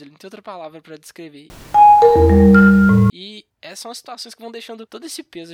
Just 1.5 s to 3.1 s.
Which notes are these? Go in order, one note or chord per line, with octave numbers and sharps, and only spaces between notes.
G#5
A#4
E2
G3
F6
A2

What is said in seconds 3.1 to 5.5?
E essas são as situações que vão deixando todo esse peso.